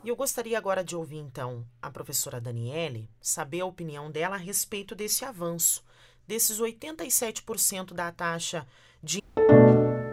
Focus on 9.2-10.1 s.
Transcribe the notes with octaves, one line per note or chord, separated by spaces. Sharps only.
A4
B2 A3 D4